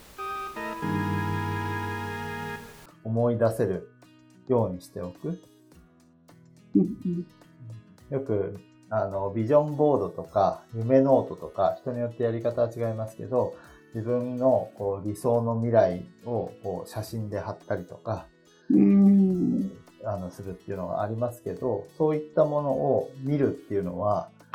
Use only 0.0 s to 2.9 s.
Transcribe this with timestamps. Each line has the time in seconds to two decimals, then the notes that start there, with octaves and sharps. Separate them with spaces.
0.18 G4 D#6
0.56 A3 E4 A#4 D#5
0.82 G2 D#3 A#3 G#4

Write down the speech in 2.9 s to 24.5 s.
思い出せるようにしておく。うん、うん。よく、あの、ビジョンボードとか、夢ノートとか、人によってやり方は違いますけど、自分のこう理想の未来をこう写真で貼ったりとか、うん。あの、するっていうのがありますけど、そういったものを見るっていうのは、